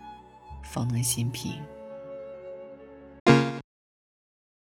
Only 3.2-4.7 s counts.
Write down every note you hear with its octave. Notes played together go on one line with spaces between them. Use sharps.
C#3 A#3 F4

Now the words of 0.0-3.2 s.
方能心平。